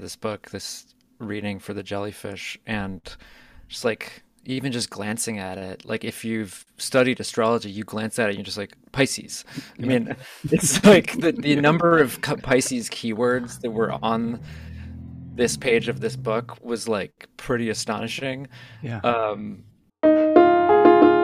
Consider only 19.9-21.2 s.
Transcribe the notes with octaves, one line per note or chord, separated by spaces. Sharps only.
D#4
F4
G#4
F4
F4